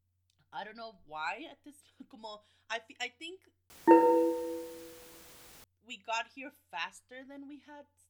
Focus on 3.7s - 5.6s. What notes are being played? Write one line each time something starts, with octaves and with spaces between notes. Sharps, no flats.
E4 B4